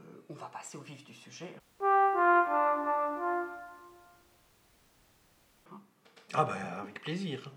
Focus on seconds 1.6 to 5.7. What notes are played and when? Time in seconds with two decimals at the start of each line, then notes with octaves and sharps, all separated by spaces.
1.82 G4
2.15 F4
2.49 D4
2.84 D4
3.18 F4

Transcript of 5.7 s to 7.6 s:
Hein. Ah ben avec plaisir.